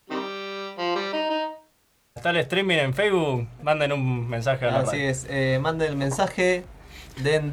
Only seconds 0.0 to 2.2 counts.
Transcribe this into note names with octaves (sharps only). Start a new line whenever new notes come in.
C3 D#3 G3
F3
G3
D#4
D#4